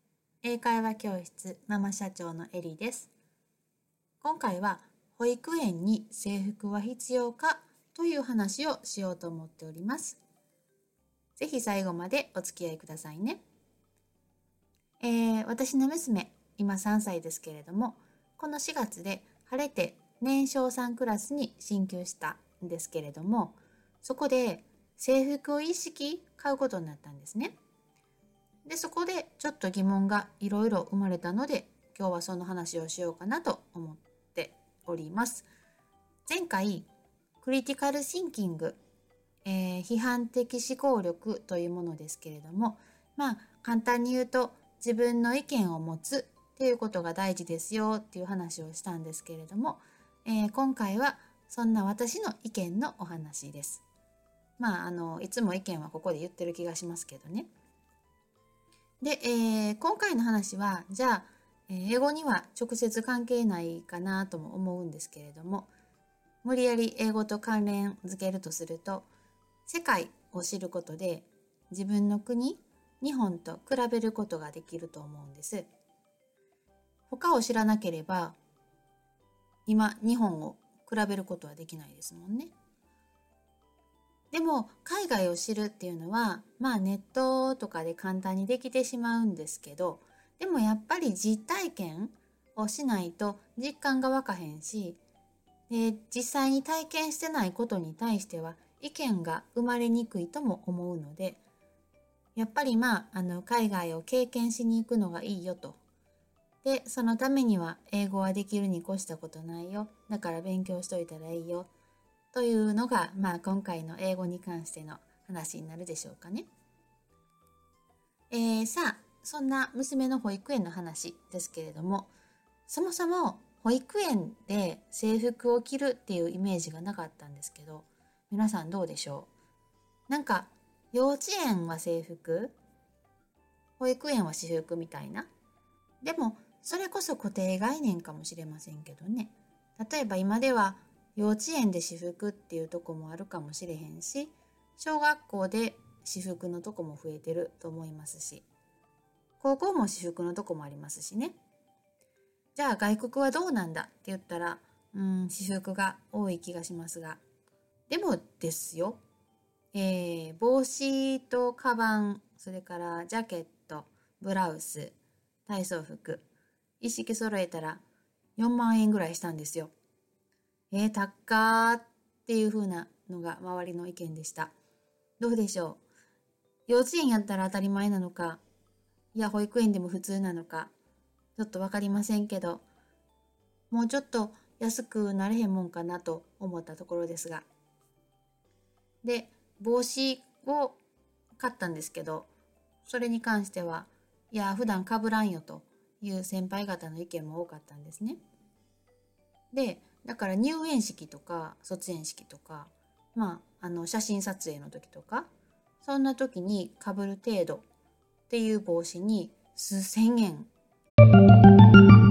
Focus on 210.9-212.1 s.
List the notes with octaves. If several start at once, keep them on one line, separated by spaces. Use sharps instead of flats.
A2 D5
G3 F5
A2 F5
G3 G5
A2 A5
G3 F6
A2 D6